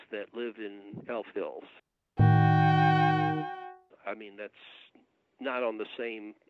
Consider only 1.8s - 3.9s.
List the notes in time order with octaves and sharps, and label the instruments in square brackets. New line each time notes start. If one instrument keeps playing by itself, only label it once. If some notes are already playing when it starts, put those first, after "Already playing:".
[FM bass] A2 [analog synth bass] D#3 [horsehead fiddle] F#4 G5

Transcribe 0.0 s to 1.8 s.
that live in Elf Hills?